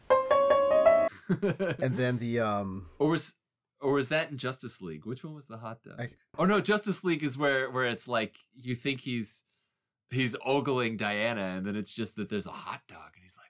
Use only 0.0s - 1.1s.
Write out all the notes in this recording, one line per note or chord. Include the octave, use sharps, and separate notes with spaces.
C5
C#5
C#5
D#5
E5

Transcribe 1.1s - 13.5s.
and then the um. or was or was that in Justice League? Which one was the hot dog? I- oh no, Justice League is where where it's like you think he's he's ogling Diana and then it's just that there's a hot dog and he's like.